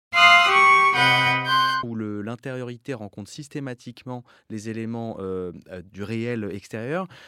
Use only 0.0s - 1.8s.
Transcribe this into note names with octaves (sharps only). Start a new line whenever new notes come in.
F5 C6 D#6 E6 F#6
G4 C#6
C3 B4 D#5 F#5 G6
C6 F#6 G6